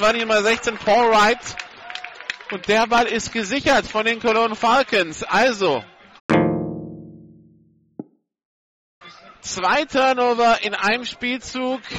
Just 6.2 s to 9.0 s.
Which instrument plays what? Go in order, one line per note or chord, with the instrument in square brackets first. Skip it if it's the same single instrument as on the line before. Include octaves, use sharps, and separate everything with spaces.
[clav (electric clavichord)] D#2 A2 D#3 F3